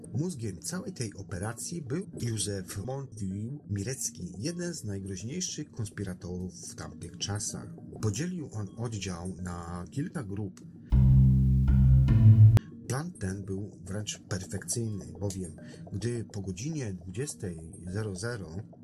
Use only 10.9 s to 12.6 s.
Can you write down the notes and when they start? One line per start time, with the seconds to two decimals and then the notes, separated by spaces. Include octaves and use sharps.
10.92 C2
11.68 C2
12.08 G#1 A2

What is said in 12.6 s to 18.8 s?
Plan ten był wręcz perfekcyjny, bowiem gdy po godzinie 20.00